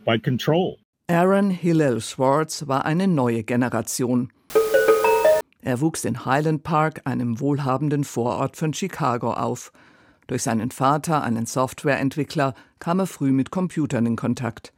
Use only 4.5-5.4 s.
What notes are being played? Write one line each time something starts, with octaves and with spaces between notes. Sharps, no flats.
A4
C5
A4
A#5
D#5